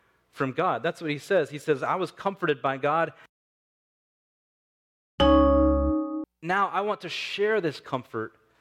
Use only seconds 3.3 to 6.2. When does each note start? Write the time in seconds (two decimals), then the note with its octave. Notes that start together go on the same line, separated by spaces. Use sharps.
5.20 C#2 C#4 D#4